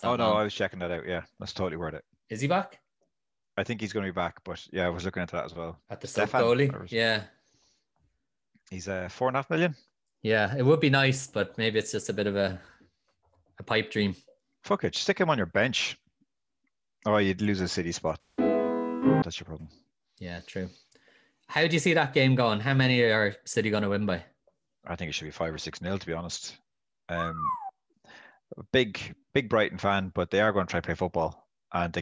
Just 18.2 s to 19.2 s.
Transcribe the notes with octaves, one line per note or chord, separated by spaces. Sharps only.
G#3 B3 E4
C3 D#3 G#3 C4